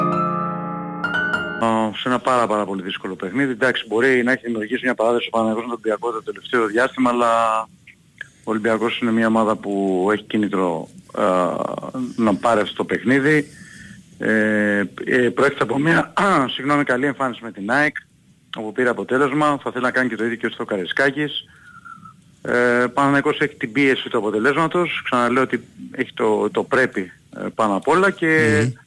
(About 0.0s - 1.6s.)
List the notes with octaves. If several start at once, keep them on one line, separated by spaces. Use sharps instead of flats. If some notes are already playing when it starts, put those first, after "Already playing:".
Already playing: D3 F3 G#3 D6 D#6
E6
F6
F#6
F6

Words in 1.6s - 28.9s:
σε ένα πάρα πάρα πολύ δύσκολο παιχνίδι. Εντάξει, μπορεί να έχει δημιουργήσει μια παράδοση ο Παναγικός με τον Ολυμπιακό το τελευταίο διάστημα, αλλά ο Ολυμπιακός είναι μια ομάδα που έχει κίνητρο α, να πάρει αυτό το παιχνίδι. Ε, ε, προέρχεται από μια συγγνώμη, καλή εμφάνιση με την ΑΕΚ όπου πήρε αποτέλεσμα. Θα θέλει να κάνει και το ίδιο και στο Καρεσκάκης. Ε, Παναθηναϊκός έχει την πίεση του αποτελέσματος. Ξαναλέω ότι έχει το, το πρέπει ε, πάνω απ' όλα και,